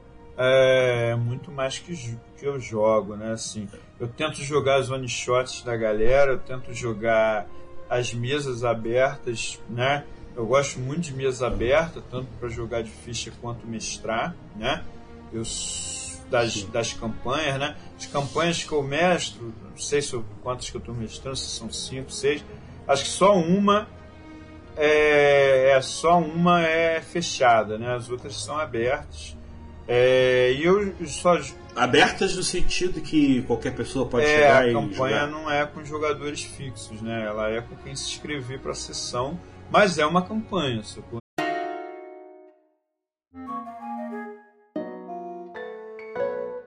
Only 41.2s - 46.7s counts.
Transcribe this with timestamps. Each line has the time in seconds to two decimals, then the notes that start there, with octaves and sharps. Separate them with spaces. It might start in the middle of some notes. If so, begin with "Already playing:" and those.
41.38 D#4 F4 F#4 A4 D#5 F5
43.34 F2 C4
43.47 E3 A#3 C#6
43.65 A#3 F5
43.81 G#5
43.98 D#5
44.11 G#4
44.76 F#3 B3 D#5
45.08 F4
45.55 A3 B4 F#5 A6
45.99 C#7
46.16 B1 B4 C#5 F#5